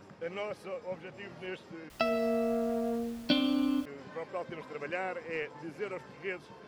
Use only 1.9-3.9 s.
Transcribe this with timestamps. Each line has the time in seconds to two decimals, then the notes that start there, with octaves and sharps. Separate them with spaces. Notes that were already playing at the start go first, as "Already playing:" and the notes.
2.01 A#3 E5
3.30 C4 D4